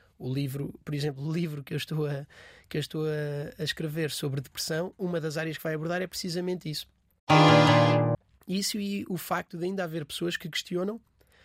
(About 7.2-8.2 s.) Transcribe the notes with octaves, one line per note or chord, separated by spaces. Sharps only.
D#3 D4 F4 G#4 B4
A#2
A#2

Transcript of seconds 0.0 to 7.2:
O livro, por exemplo, o livro que eu estou a, que eu estou a, a escrever sobre depressão, uma das áreas que vai abordar é precisamente isso.